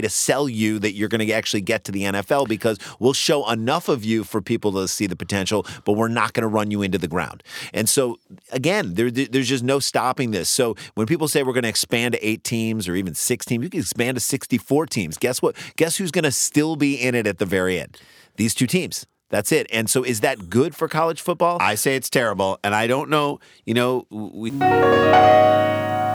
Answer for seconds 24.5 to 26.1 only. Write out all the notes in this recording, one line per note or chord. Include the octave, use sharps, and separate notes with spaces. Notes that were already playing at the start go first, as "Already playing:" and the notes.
Already playing: C#3
G#2 F#4
A#4
A#3 C#5
C#5
G#2 D#5
F#5
D#5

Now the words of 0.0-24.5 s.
to sell you that you're going to actually get to the NFL because we'll show enough of you for people to see the potential, but we're not going to run you into the ground. And so, again, there, there's just no stopping this. So when people say we're going to expand to eight teams or even six teams, you can expand to 64 teams. Guess what? Guess who's going to still be in it at the very end? These two teams. That's it. And so, is that good for college football? I say it's terrible, and I don't know. You know, we